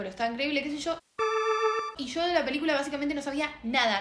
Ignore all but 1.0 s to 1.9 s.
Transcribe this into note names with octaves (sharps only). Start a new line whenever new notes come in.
A4 D6